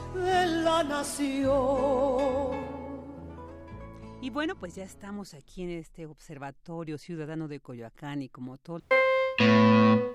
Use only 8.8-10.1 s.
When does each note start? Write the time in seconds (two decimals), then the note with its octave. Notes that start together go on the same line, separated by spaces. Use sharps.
8.91 C5
9.40 A2 B3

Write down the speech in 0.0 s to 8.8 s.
de la nación. Y bueno, pues ya estamos aquí en este Observatorio Ciudadano de Coyoacán y como todos